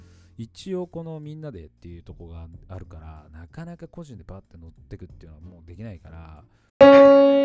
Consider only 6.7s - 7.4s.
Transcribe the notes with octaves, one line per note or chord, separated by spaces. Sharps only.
C#4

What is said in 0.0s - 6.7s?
一応このみんなでっていうとこがあるからなかなか個人でバッて乗ってくっていうのはもうできないから